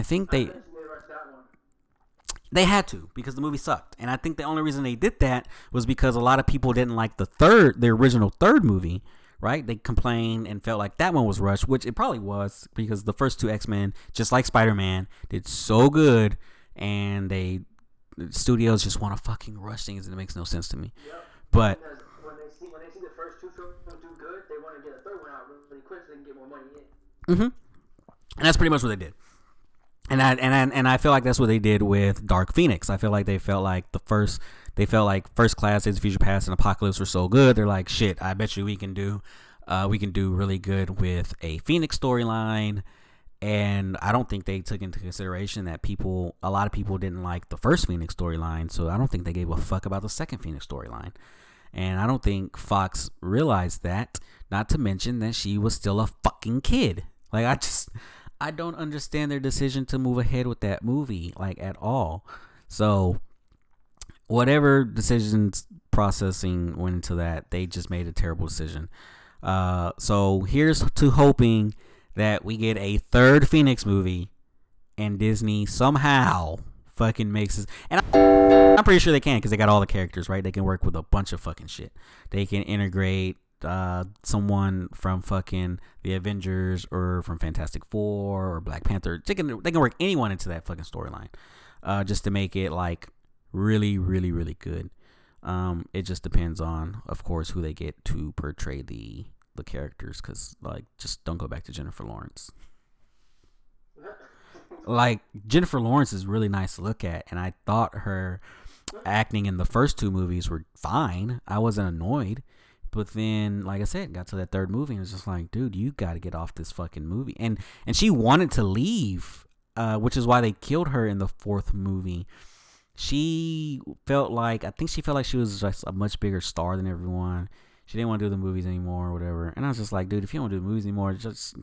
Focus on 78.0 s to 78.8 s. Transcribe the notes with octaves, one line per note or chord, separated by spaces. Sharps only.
D4 G4 B4 E5 G5
D4 G4 B4 E5 G5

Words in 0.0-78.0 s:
think they Eventually they rushed that one. They had to because the movie sucked. And I think the only reason they did that was because a lot of people didn't like the third, the original third movie, right? They complained and felt like that one was rushed, which it probably was because the first two X Men, just like Spider Man, did so good, and they the studios just want to fucking rush things, and it makes no sense to me. Yep. But when they see when they see the first two films do good, they want to get a third one out really quick so they can get more money in. Mm-hmm. And that's pretty much what they did. And I and I, and I feel like that's what they did with Dark Phoenix. I feel like they felt like the first they felt like First Class, Days of Future Past, and Apocalypse were so good. They're like, shit. I bet you we can do, uh, we can do really good with a Phoenix storyline. And I don't think they took into consideration that people, a lot of people didn't like the first Phoenix storyline. So I don't think they gave a fuck about the second Phoenix storyline. And I don't think Fox realized that. Not to mention that she was still a fucking kid. Like I just, I don't understand their decision to move ahead with that movie like at all. So whatever decisions processing went into that, they just made a terrible decision. Uh, so here's to hoping that we get a third Phoenix movie and Disney somehow fucking makes it. And